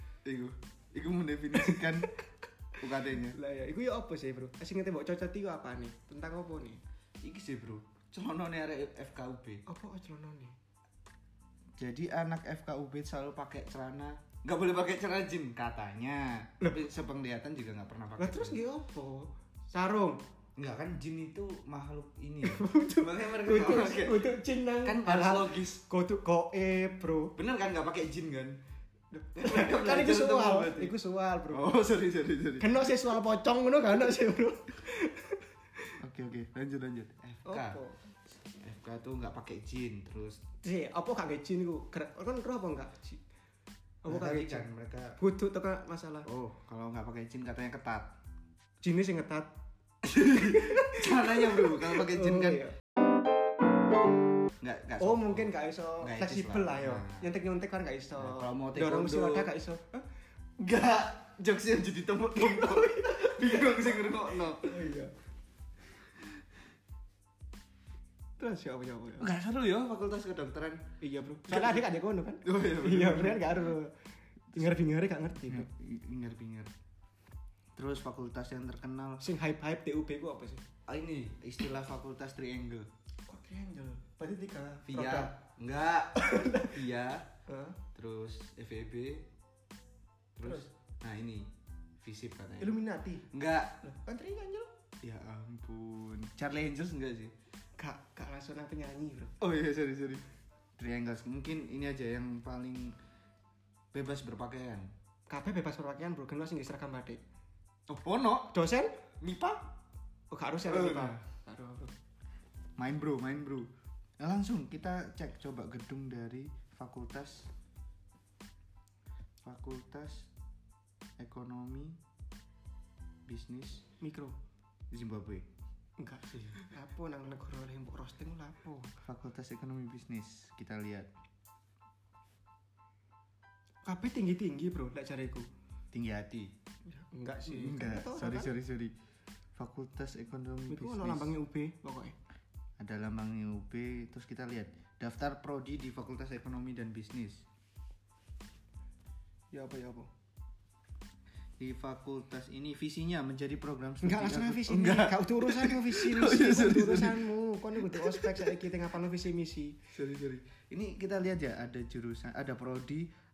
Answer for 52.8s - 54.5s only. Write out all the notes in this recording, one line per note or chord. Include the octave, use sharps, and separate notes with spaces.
G3 B3 C4 D4 D#4
A4 C5 D#5 G5
B1 A#3 C#4 B4
G#4 A4 E5 G5 A5 C6
D3 G3